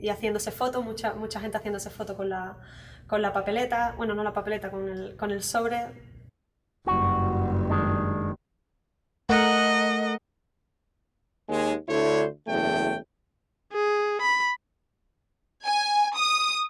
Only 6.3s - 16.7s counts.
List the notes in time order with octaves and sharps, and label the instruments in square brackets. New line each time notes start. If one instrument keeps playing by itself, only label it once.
[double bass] F#1 G2 [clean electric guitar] F#4
[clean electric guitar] D#3 G#3 D4
[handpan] A3 A#4 F#5 [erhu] D#5
[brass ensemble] D#2 G#3
D2 D3 E4 C5 C#5
F#1 E2 A3 G5
[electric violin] G#4
B5
[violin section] G#5
D#6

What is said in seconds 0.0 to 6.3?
y, haciéndose fotos, mucha, mucha gente haciéndose fotos con la, con la papeleta, bueno, no la papeleta, con el, con el sobre,